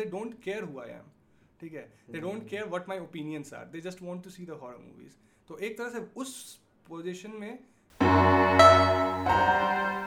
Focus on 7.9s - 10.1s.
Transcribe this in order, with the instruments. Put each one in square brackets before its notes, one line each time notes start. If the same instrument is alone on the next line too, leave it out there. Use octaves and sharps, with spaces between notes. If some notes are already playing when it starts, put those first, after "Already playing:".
[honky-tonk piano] F#2 [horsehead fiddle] D4 F#4
[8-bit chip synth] E5
[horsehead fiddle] G3 C5 [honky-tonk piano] F#5 A#5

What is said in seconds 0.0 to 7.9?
they don't care who i am ठीक है they don't care what my opinions are they just want to see the horror movies तो एक तरह से उस position में